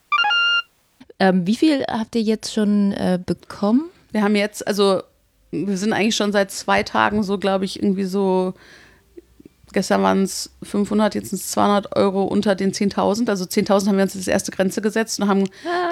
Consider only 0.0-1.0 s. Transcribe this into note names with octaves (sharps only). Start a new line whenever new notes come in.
D6
F6
G#5
F6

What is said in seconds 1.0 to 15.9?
Ähm, wie viel habt ihr jetzt schon äh, bekommen? Wir haben jetzt, also wir sind eigentlich schon seit zwei Tagen so, glaube ich, irgendwie so Gestern waren es 500, jetzt sind es 200 Euro unter den 10.000. Also 10.000 haben wir uns als erste Grenze gesetzt und haben, ah.